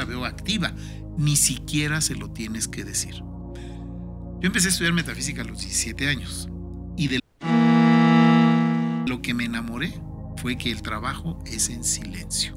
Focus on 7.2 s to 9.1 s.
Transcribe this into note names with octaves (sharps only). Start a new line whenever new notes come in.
E3 A#3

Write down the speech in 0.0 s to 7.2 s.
veo activa. Ni siquiera se lo tienes que decir. Yo empecé a estudiar metafísica a los 17 años y de